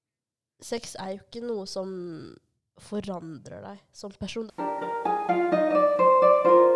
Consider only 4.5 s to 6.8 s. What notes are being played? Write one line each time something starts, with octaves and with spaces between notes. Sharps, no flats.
D4 G4 A#4
A#4 A#5
G#4 G#5
F4 F5
D#4 D#5
D#5
D5
C5
D5
F4 A#4 C5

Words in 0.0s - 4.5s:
Sex er jo ikke noe som forandrer deg som person.